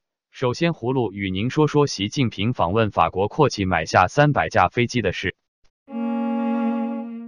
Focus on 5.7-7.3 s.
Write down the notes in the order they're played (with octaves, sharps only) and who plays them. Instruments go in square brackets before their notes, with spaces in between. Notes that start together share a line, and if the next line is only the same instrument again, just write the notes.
[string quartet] A#3 [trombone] C#4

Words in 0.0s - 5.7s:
首先葫芦与您说说习近平访问法国阔气买下三百架飞机的事。